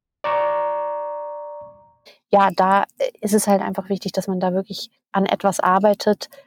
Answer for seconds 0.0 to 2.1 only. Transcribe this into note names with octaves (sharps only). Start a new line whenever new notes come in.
D5 A#5 C#6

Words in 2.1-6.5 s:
ja, da ist es halt einfach wichtig, dass man da wirklich an etwas arbeitet,